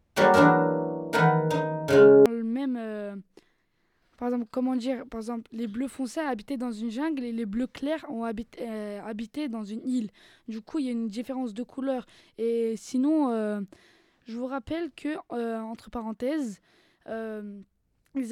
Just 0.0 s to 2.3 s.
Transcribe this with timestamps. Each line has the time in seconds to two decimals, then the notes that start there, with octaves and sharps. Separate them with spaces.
0.16 F#3 G3 A#3 F#4 G4
0.34 E3 F#3 D4 E4 A#4
1.13 D#3 E3 D#4 A#4 B4 F#5
1.50 D#4
1.88 C#3 G#3 F4